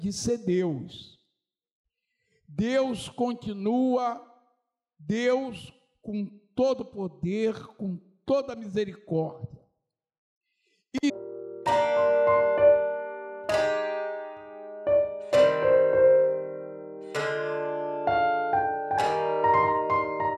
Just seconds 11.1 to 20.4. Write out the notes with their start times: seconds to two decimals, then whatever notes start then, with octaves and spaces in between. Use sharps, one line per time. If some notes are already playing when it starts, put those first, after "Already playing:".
Already playing: A#2 G3
11.66 G3 A#3 D4 A#5
11.97 C6
12.27 C6
12.58 D5
13.49 G#3 D#4 G4 D#5
14.87 D5
15.33 D#3 G3 C4 D5
15.62 C5
15.93 C5
17.15 D3 G#3 D4 F4
18.07 F5
18.53 G5
18.91 G5
18.98 D#3 G3 A#3 D#4 G#5
19.44 A#5
19.54 C6
19.63 A#5
19.90 C6
20.20 A#5